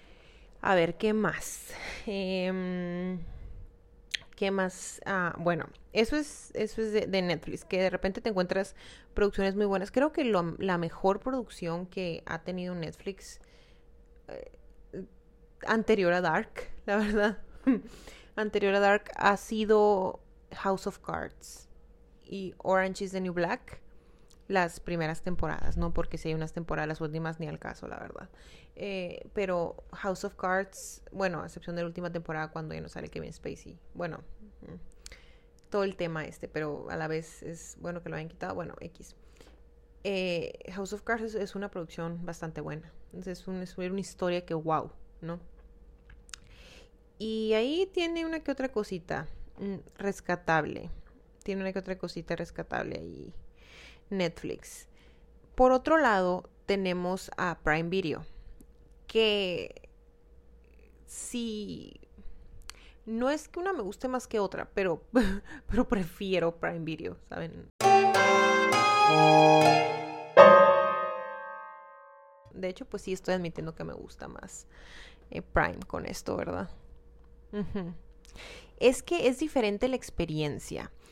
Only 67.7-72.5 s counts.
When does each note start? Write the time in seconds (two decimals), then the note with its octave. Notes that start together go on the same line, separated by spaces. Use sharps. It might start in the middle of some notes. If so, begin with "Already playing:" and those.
67.81 A3 G4
68.14 A2 G3 C5
68.72 G#4 G#5
69.08 D#3
69.61 A4 F5
70.37 C5 C#5 D#5 A5 C#6 D#6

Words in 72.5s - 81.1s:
De hecho, pues sí estoy admitiendo que me gusta más eh, Prime con esto, ¿verdad? Es que es diferente la experiencia,